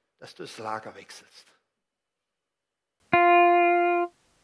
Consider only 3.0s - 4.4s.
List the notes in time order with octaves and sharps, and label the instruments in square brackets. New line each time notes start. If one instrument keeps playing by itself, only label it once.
[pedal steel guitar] F4